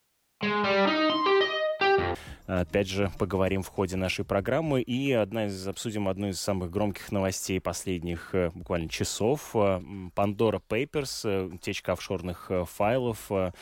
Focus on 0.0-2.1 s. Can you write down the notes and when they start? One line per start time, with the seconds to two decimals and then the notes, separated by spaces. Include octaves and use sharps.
0.43 G#3
0.64 G3
0.87 D#4
1.10 C6
1.26 G4
1.41 D#5
1.81 G4
1.98 F2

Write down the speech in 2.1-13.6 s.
Опять же, поговорим в ходе нашей программы. И одна из, обсудим одну из самых громких новостей последних э, буквально часов. Pandora Papers, утечка офшорных файлов.